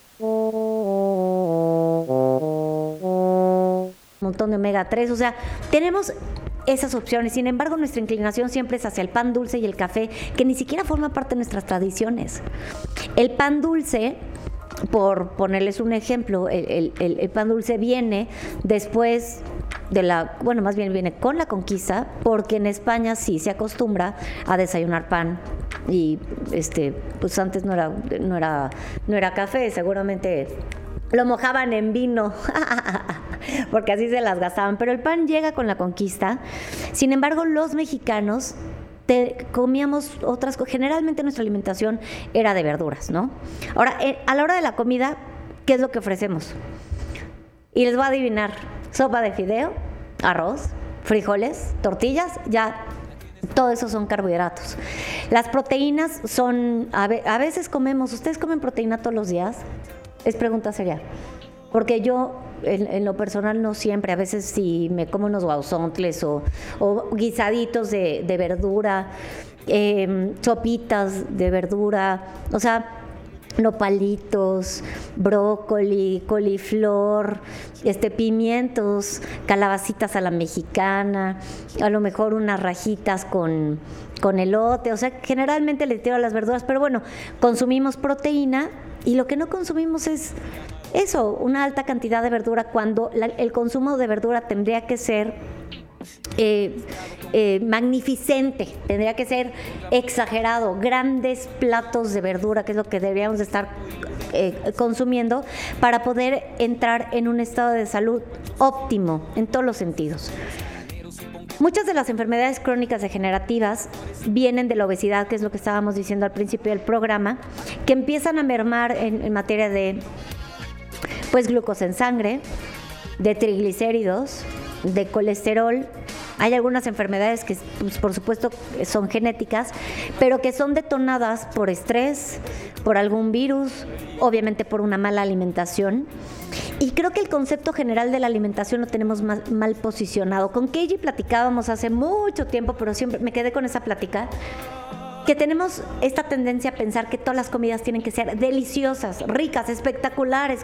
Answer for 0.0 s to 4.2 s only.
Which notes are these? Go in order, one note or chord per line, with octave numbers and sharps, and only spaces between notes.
A3
A3
G3
F#3
E3
C3
D#3
F#3